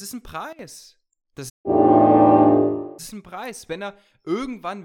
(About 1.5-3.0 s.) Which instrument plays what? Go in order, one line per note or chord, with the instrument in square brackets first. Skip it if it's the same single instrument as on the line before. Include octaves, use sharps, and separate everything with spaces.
[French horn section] E2 A2 D4 D#4 F4 G4